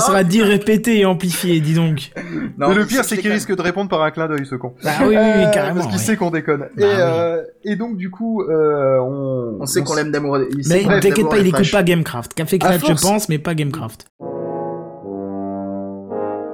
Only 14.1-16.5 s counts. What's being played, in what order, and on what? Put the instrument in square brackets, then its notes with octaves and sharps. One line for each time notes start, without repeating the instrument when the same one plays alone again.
[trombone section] E2 A#2 C#3 E3
G2
G#1 G#2 G#3 A#3 C4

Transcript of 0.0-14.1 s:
sera dit, répété et amplifié, dis donc. Non, Mais le pire c'est qu'il risque de répondre par un clin d'œil ce con. Bah oui, oui, oui, Euh, carrément. Parce qu'il sait qu'on déconne. Bah et, euh, et donc du coup euh, on On sait qu'on l'aime d'amour. Mais l'aime t'inquiète pas, il écoute pas Gamecraft. Café Crête, je pense, mais pas Gamecraft.